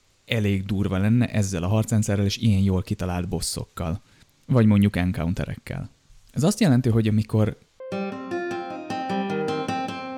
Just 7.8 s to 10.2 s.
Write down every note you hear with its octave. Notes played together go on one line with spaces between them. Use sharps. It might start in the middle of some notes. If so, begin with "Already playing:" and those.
Already playing: C5
G3
C4
F4
C4
D#4
C4
G3
D#3
C4
C4
C4